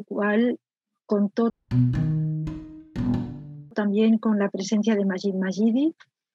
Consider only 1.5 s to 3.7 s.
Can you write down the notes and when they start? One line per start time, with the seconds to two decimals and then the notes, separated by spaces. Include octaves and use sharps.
1.71 B2
1.93 D#3 D#4
2.47 D#4
2.96 D#1 B3
3.14 D3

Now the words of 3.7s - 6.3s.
también con la presencia de Majid Majidi,